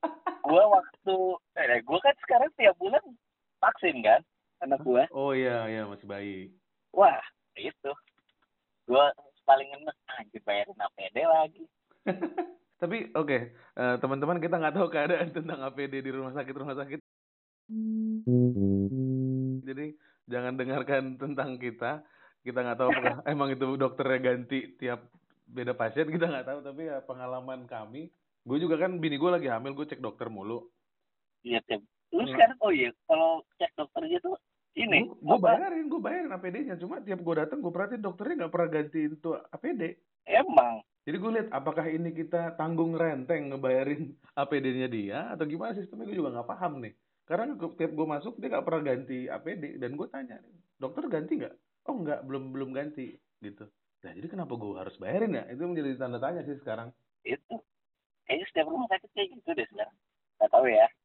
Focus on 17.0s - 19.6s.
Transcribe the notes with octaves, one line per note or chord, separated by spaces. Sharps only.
A3
B2
G2
C3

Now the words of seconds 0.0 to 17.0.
gue waktu eh gue kan sekarang tiap bulan vaksin kan anak gue Oh iya, iya masih bayi. wah itu gue paling enak anjir bayarin APD lagi Tapi oke, eh, teman-teman kita nggak tahu keadaan tentang APD di rumah sakit rumah sakit,